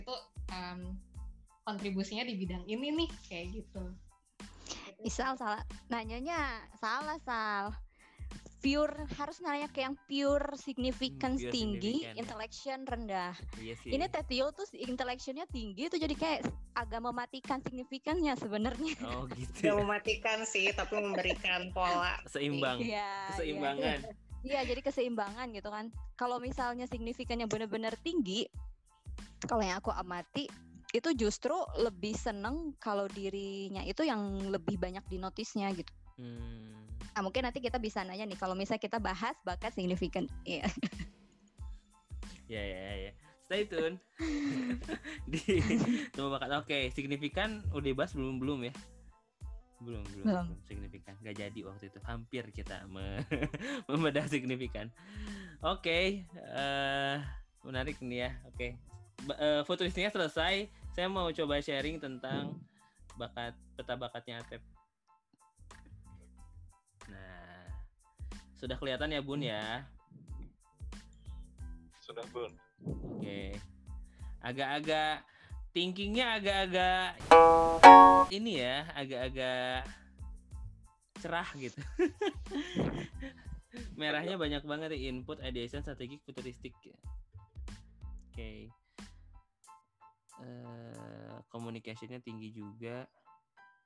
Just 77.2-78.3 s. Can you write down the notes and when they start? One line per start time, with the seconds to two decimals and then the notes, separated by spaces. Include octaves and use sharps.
77.31 E3
77.83 C#4 F#4 A#4 C#5